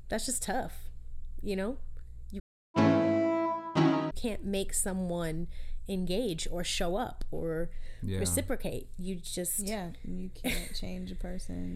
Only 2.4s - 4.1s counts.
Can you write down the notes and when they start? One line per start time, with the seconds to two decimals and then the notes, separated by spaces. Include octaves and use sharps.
2.75 G#2 E3 A3 C#4 E4
3.75 D#3 F#3 C#4 D#4 E4